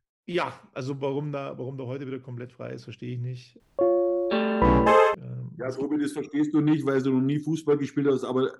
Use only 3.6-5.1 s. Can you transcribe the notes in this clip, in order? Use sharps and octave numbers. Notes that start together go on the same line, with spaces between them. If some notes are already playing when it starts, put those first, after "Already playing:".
F4 C#5
G3 A3
B1 C#3 E4 B4 B5
G#4 A4 C5 D#5 C6